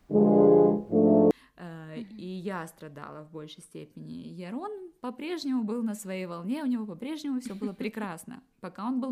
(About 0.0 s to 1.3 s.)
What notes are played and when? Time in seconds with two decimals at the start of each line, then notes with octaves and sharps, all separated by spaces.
0.10 G2 D3 F3 G#3
0.89 G#2 F3 A3 D4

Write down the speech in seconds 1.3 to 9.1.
mm-hmm. и я страдала в большей степени. Ярон по-прежнему был на своей волне, у него по-прежнему все было прекрасно, пока он был